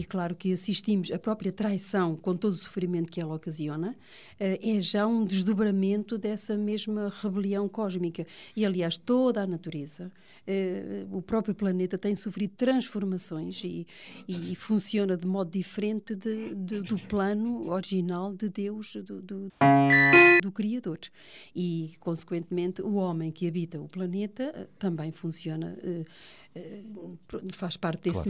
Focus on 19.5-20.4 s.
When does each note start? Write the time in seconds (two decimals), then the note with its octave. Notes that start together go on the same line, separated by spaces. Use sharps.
19.61 C#3
19.90 A6 B6
20.13 F4 B6 D#7